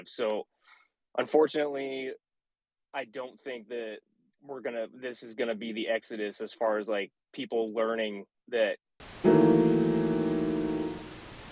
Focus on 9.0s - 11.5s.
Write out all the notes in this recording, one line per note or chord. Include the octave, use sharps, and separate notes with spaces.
D#3 E3 F#3 A3 A#3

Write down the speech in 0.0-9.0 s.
So, unfortunately, I don't think that we're gonna. This is gonna be the exodus as far as like people learning that